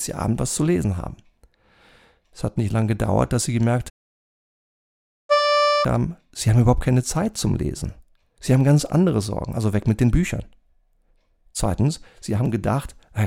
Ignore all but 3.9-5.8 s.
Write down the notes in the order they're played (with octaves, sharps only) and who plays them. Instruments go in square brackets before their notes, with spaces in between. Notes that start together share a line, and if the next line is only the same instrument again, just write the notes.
[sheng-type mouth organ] D5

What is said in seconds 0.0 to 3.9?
sie abend was zu lesen haben. Es hat nicht lange gedauert, dass sie gemerkt